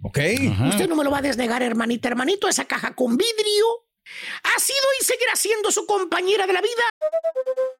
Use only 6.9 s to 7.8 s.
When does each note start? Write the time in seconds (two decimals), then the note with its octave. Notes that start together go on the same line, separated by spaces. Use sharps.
7.02 D#5
7.13 E5
7.24 E5
7.35 C5
7.46 C5
7.57 C5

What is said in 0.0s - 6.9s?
Ok. Usted no me lo va a desnegar, hermanita, hermanito, esa caja con vidrio. Ha sido y seguirá siendo su compañera de la vida,